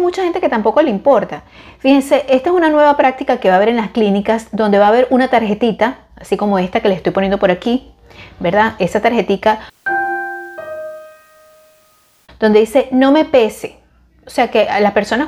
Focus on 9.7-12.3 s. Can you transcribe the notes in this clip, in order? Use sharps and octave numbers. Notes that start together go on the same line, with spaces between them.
F4 G5 G6
D#5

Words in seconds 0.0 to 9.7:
mucha gente que tampoco le importa. Fíjense, esta es una nueva práctica que va a haber en las clínicas donde va a haber una tarjetita, así como esta que le estoy poniendo por aquí, ¿verdad? Esa tarjetita